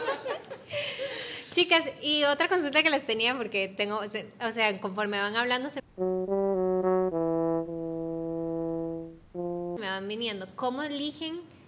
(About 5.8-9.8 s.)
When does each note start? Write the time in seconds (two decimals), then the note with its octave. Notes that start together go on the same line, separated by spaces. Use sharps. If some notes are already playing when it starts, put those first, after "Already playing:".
5.99 F#3
6.27 G3
6.55 F#3
6.83 F#3
7.11 E3
7.68 E3
9.35 F3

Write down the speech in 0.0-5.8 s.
Chicas, y otra consulta que les tenía, porque tengo, o sea, conforme van hablando se